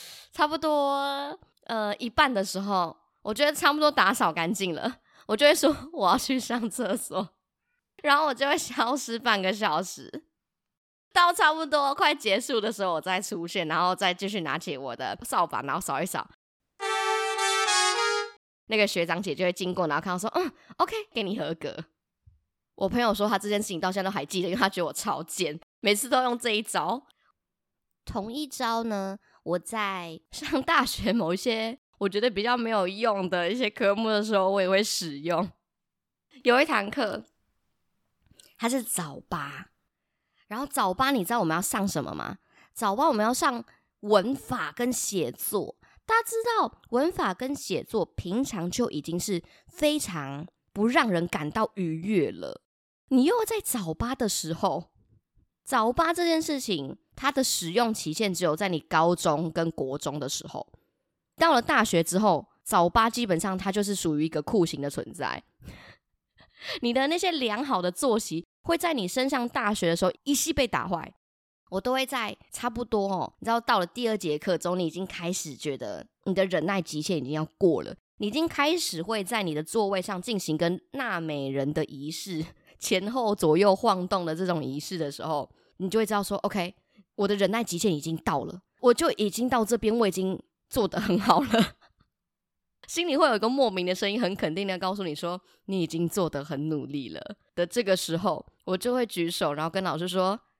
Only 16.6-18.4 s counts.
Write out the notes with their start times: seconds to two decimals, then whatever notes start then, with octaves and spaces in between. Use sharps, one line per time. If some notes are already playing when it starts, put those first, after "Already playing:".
16.81 G4 A4
17.37 G4 A4
17.65 F#4 G#4
17.93 G#4 A#4